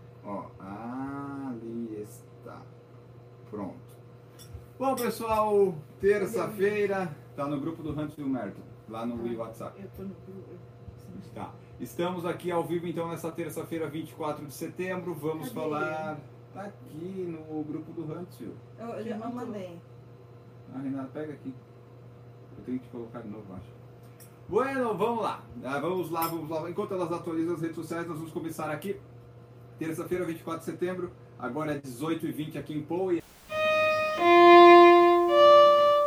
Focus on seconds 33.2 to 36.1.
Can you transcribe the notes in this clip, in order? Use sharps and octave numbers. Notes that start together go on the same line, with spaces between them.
D#5
F4
D5